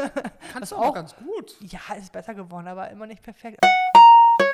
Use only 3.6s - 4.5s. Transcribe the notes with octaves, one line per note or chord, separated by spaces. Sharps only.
F#5
A#5
C#5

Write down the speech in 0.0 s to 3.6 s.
kannst du auch- auch ganz gut. ja, ist besser geworden, aber immer nicht perfekt.